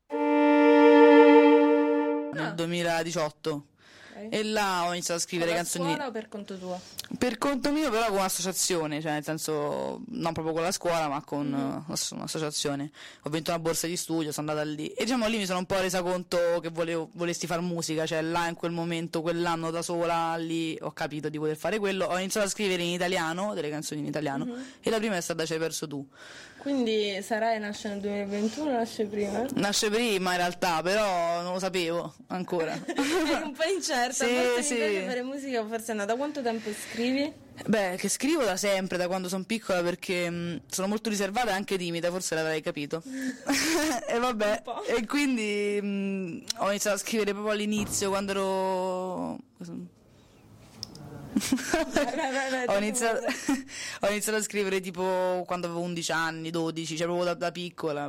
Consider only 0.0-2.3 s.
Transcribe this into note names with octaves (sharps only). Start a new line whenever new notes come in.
D4 A#4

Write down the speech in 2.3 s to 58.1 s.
nel 2018. Okay. E là ho iniziato a scrivere per canzoni. Per scuola o per conto tuo? Per conto mio, però con un'associazione, cioè nel senso non proprio con la scuola, ma con mm-hmm. un'associazione. Ho vinto una borsa di studio, sono andata lì. E diciamo lì mi sono un po' resa conto che volevo, volessi fare musica, cioè là in quel momento, quell'anno da sola, lì ho capito di voler fare quello. Ho iniziato a scrivere in italiano, delle canzoni in italiano, mm-hmm. e la prima è stata Ci hai perso tu. Quindi Sarai nasce nel 2021 o nasce prima? Nasce prima in realtà, però non lo sapevo ancora. Eri un po' incerta, sì, sì. fare musica, forse no. Da quanto tempo scrivi? Beh, che scrivo da sempre, da quando sono piccola, perché mh, sono molto riservata e anche timida, forse l'avrei capito. e vabbè, e quindi mh, ho iniziato a scrivere proprio all'inizio, quando ero ho, iniziato, ho, iniziato, a scrivere tipo quando avevo 11 anni, 12, cioè proprio da, da piccola,